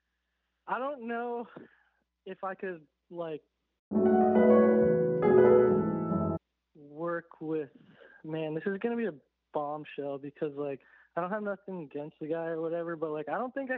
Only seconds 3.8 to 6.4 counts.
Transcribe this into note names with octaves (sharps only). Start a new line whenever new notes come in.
G#2 F#3 A3
F#5
D#5
A2 F#3 A3 B4
C#5
B4
E2 C#3 F#3
C#2 B2 F#3 A3 G#4
B4
A4
G#2 E3 A3
F#2 E3 G#3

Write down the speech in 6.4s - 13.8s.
work with. Man, this is gonna be a bombshell because like I don't have nothing against the guy or whatever, but like I don't think I